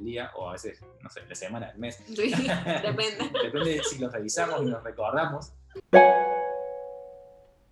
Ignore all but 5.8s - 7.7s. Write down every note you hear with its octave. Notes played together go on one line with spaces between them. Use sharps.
B4 C#5 F#5 G#5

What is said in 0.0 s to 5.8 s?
el día o a veces, no sé, la semana, el mes. depende. depende de si los revisamos y nos recordamos